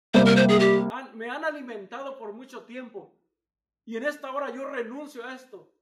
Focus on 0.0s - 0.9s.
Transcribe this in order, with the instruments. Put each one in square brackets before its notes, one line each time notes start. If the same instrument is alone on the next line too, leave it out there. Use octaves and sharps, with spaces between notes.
[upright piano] C3 G3 A#3 [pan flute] C5
[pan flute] A#4
C5
G#4
G4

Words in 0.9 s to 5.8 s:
me han alimentado por mucho tiempo. Y en esta hora yo renuncio a esto.